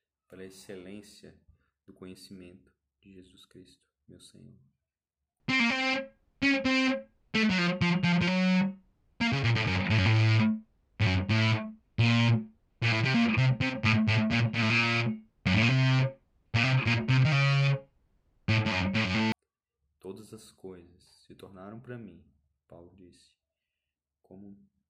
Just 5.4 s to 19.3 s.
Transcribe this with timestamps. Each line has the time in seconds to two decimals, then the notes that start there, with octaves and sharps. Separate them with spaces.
5.49 C4
5.59 A#3
5.70 C4
6.42 C#4
6.65 C4
7.35 A3
7.50 F#3
7.58 F3
7.81 F3
8.04 F3
8.22 F3
8.27 F#3
9.21 A#3
9.32 C#3
9.44 A#2
9.55 A2
9.67 F#2
9.90 A2
9.98 F#2
10.05 A2
11.00 A2
11.06 F#2
11.29 A2
11.99 A#2
12.83 A#2
12.92 A2
13.05 C3
13.15 A#2
13.38 C3
13.61 C3
13.84 A2
14.07 A2
14.31 A#2
14.54 A#2
14.62 A2
14.70 A#2
15.46 F#2
15.54 A2
15.62 A#2
15.69 C3
16.55 A#2
16.63 C3
16.86 A#2
17.09 C3
17.25 D#3
17.32 C#3
18.49 A2
18.66 A2
18.72 F#2
18.95 A2
19.05 F#2
19.14 A2